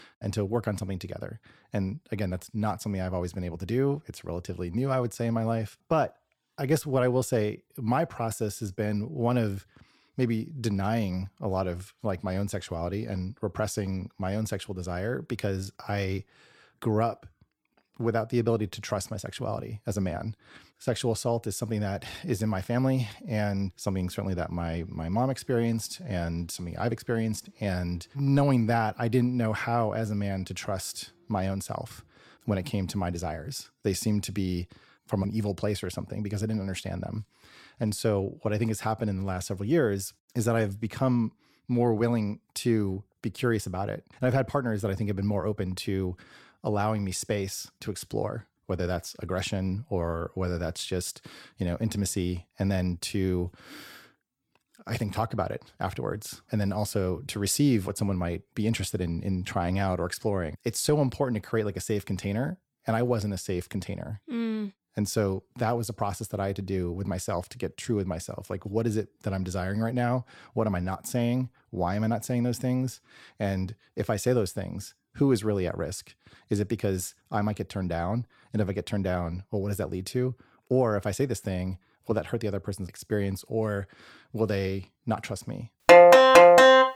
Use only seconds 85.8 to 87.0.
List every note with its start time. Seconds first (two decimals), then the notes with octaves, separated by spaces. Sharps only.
85.89 F3
86.12 C4
86.35 F3
86.58 C4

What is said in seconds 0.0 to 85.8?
and to work on something together. And again, that's not something I've always been able to do. It's relatively new, I would say, in my life. But I guess what I will say, my process has been one of maybe denying a lot of like my own sexuality and repressing my own sexual desire because I grew up without the ability to trust my sexuality as a man. Sexual assault is something that is in my family and something certainly that my my mom experienced and something I've experienced and knowing that I didn't know how as a man to trust my own self when it came to my desires. They seemed to be from an evil place or something because I didn't understand them. And so what I think has happened in the last several years is that I've become more willing to be curious about it. And I've had partners that I think have been more open to allowing me space to explore whether that's aggression or whether that's just you know intimacy and then to i think talk about it afterwards and then also to receive what someone might be interested in in trying out or exploring it's so important to create like a safe container and i wasn't a safe container mm. And so that was a process that I had to do with myself to get true with myself. Like, what is it that I'm desiring right now? What am I not saying? Why am I not saying those things? And if I say those things, who is really at risk? Is it because I might get turned down? And if I get turned down, well, what does that lead to? Or if I say this thing, will that hurt the other person's experience? Or will they not trust me?